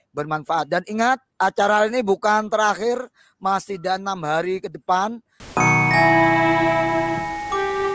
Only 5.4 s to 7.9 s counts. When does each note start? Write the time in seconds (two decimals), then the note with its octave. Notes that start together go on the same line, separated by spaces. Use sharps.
5.57 B2 D#3 F#3 C#7 D#7
5.91 E4 G#5 A#6
7.52 G4 D6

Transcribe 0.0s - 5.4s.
bermanfaat dan ingat acara ini bukan terakhir masih ada enam hari ke depan